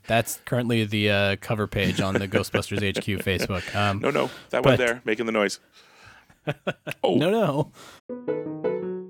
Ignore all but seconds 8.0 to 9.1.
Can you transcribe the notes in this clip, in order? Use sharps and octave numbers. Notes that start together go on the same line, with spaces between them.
B3
D#3 A4 B4
D#3
F#3 A4 B4
F#3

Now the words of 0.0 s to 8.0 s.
That's currently the uh, cover page on the Ghostbusters HQ Facebook. Um, No, no, that one but- there making the noise. Oh no, no.